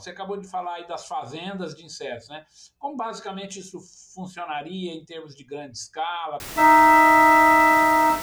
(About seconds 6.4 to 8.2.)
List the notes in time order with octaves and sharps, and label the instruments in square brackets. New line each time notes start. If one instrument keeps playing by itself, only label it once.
[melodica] D#4 E5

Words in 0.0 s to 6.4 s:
Você acabou de falar aí das fazendas de insetos, né? Como basicamente isso funcionaria em termos de grande escala?